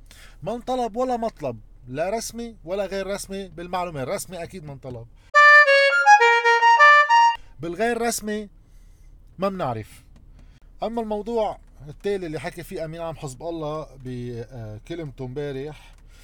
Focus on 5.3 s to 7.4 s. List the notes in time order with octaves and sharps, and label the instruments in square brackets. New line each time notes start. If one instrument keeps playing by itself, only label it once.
[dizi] D5
C#5
F6
G#5
A#4
A#4
A#5
D5
A#5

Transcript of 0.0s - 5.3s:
ما انطلب ولا مطلب لا رسمي ولا غير رسمي بالمعلومة الرسمي أكيد ما انطلب